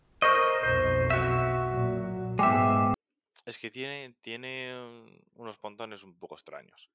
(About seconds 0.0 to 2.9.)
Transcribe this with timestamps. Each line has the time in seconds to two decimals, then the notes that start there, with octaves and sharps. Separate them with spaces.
0.22 A#4 C5 D#5 C#6 A#6
0.63 B1 F2 C5
1.10 F#4 E5
1.69 A#2 F#3
2.39 G#2 G#3 B3 E5 G5 D6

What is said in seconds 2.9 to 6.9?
Es que tiene, tiene unos pontones un poco extraños.